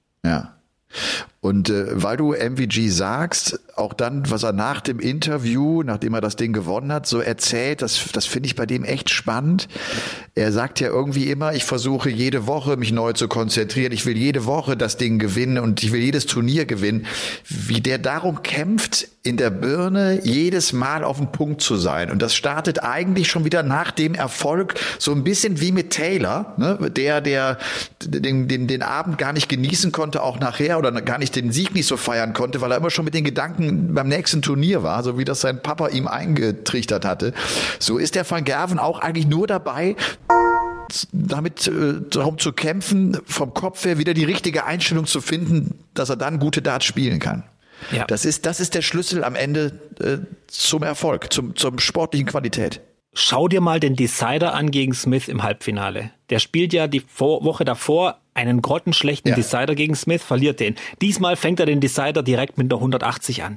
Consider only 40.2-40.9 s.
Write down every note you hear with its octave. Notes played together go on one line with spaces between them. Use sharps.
F4 A#4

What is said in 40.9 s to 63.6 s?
damit äh, darum zu kämpfen, vom Kopf her wieder die richtige Einstellung zu finden, dass er dann gute Darts spielen kann. Ja. Das ist, das ist der Schlüssel am Ende äh, zum Erfolg, zum, zum sportlichen Qualität. Schau dir mal den Decider an gegen Smith im Halbfinale. Der spielt ja die Vor Woche davor einen grottenschlechten Ja. Decider gegen Smith, verliert den. Diesmal fängt er den Decider direkt mit der 180 an.